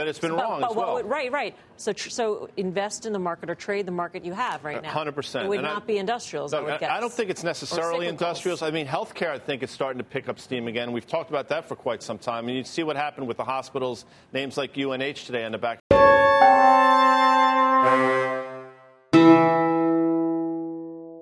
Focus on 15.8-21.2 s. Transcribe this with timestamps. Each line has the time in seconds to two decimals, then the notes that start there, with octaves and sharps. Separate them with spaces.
15.91 C#5 A5
16.41 C4 G5
17.83 C3
19.13 E3 E5